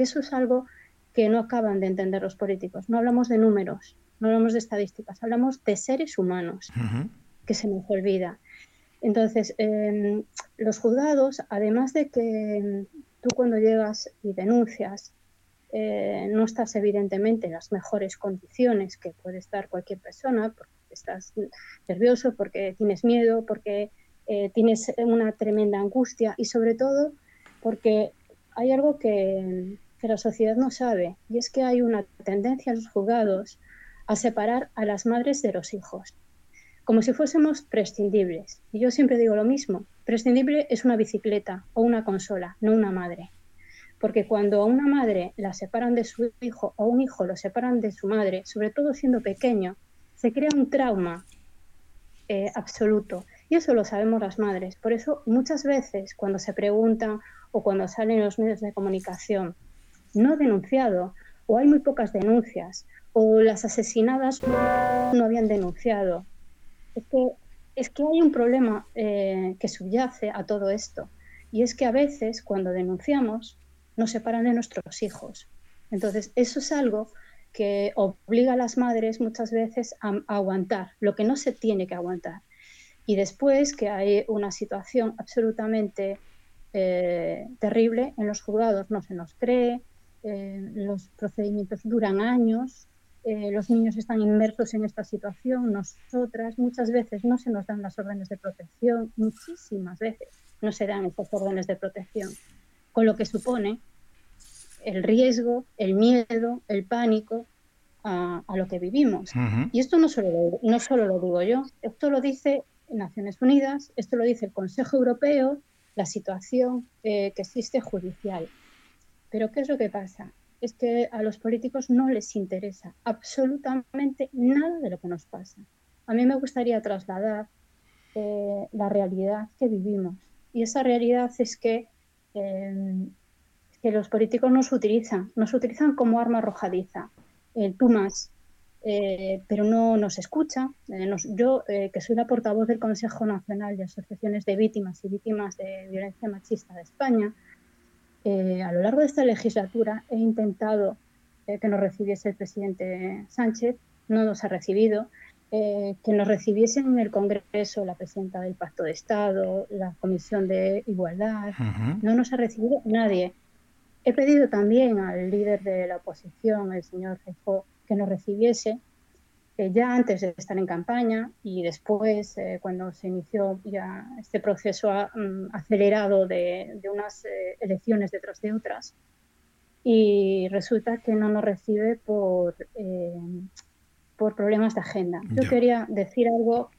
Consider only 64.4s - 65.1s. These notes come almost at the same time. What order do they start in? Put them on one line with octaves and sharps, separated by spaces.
C5 B3 B4 D5